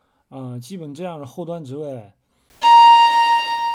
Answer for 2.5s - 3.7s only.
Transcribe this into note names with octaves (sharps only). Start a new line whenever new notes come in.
A#5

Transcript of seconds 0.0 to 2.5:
啊，基本这样的后端职位。